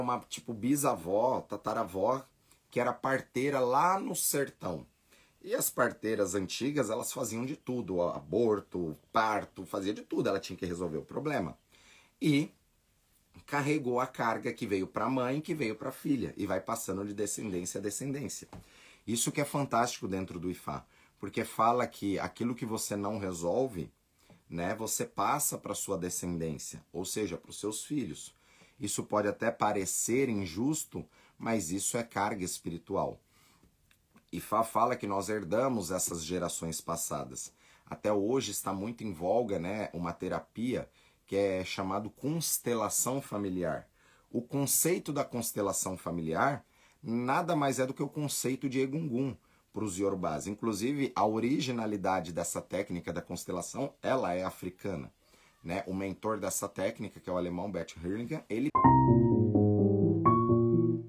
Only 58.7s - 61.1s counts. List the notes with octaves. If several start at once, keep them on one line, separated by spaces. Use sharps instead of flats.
C6
C2 A#5
A#2
G#2
G#2
G3
E3
A#2 C#6
A#2
E3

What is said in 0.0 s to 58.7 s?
uma tipo bisavó, tataravó, que era parteira lá no sertão. E as parteiras antigas, elas faziam de tudo, aborto, parto, fazia de tudo, ela tinha que resolver o problema. E carregou a carga que veio para a mãe, que veio para a filha, e vai passando de descendência a descendência. Isso que é fantástico dentro do Ifá, porque fala que aquilo que você não resolve, né, você passa para sua descendência, ou seja, para os seus filhos. Isso pode até parecer injusto, mas isso é carga espiritual. E Fá fala que nós herdamos essas gerações passadas. Até hoje está muito em voga, né, uma terapia que é chamado constelação familiar. O conceito da constelação familiar nada mais é do que o conceito de Egungun para os Yorubás. Inclusive, a originalidade dessa técnica da constelação, ela é africana. Né? O mentor dessa técnica, que é o alemão Bert Hellinger, ele